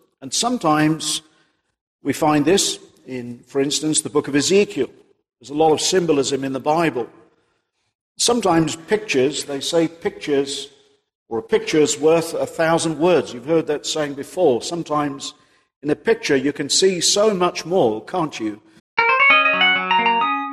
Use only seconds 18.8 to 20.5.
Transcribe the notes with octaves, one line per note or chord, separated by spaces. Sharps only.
A#4
C5
C#5
C#4 D#5
D#5
F#3
F#5
F#3
A#5
A#3
A#5
C#4 D#6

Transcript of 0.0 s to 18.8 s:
And sometimes we find this in, for instance, the book of Ezekiel. There's a lot of symbolism in the Bible. Sometimes pictures, they say pictures, or a picture is worth a thousand words. You've heard that saying before. Sometimes in a picture you can see so much more, can't you,